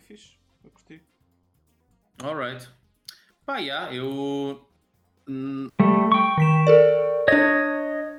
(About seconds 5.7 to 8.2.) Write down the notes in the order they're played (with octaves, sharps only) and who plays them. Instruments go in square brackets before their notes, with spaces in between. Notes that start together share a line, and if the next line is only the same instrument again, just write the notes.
[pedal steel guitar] G3 A3
G5 C#6
[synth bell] D#3 B6 E7
A4 A#4 D5
[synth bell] D4 G#6 [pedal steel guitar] C#5 D#5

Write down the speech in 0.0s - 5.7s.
fixe. Eu curti. Alright. Pá, yeah, eu hum,